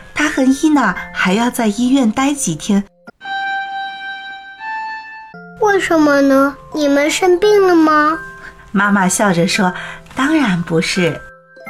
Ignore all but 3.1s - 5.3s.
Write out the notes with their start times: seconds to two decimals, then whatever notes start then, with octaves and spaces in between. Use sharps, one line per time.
3.22 G5
3.68 G5
4.60 A5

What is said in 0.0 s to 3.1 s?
他和伊娜还要在医院待几天。